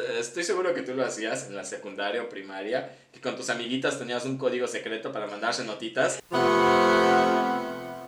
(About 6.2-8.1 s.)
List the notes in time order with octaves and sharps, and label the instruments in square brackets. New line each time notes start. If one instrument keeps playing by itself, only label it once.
[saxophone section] C3 F3 A3 B3 F#5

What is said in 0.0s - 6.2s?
estoy seguro que tú lo hacías en la secundaria o primaria, que con tus amiguitas tenías un código secreto para mandarse notitas.